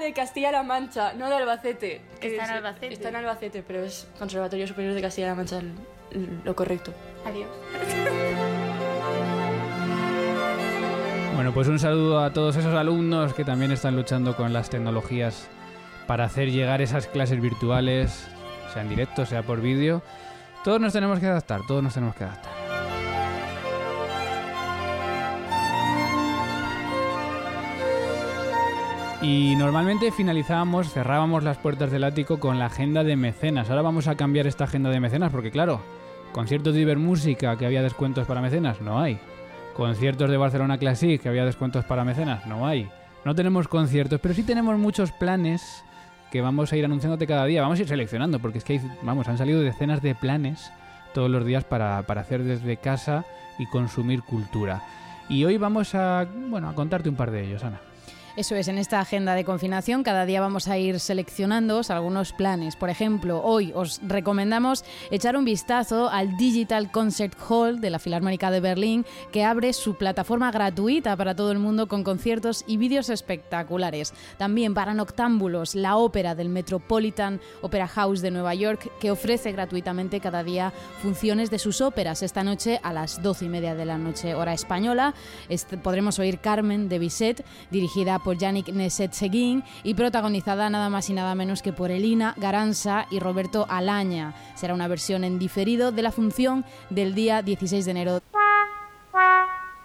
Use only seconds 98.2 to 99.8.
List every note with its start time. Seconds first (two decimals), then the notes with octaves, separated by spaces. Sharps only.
98.34 G#4
99.14 F#4